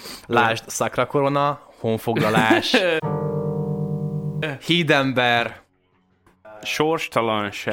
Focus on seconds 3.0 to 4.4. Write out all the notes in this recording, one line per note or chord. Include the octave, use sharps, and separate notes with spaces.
G1 D3 D#3